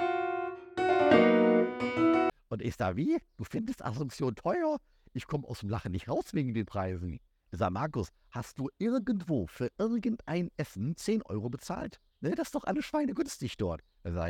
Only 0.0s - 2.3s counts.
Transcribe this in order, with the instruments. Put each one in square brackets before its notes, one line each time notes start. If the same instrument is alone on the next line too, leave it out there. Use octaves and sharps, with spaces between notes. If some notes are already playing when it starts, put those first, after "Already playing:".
Already playing: [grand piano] F4 F#4
F#4
F4
D4
[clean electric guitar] F#3 A#3 D#4 [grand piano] B3
[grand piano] B3
E4
F#4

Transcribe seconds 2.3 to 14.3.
Und ich sage, wie? Du findest Assumption teuer? Ich komme aus dem Lachen nicht raus wegen den Preisen. Sage, Markus, hast du irgendwo für irgendein Essen 10 Euro bezahlt? Ne, das ist doch alles schweinegünstig dort. Er sagt,